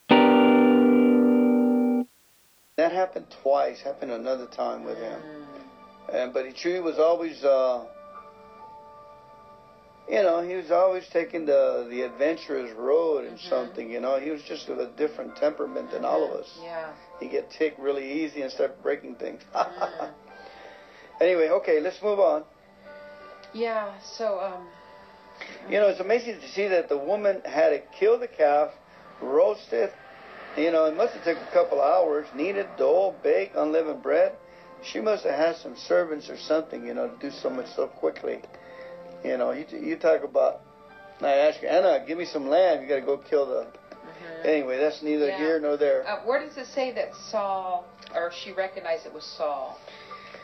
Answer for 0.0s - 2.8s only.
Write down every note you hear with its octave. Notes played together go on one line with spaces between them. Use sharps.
B3 D4 G4 A#4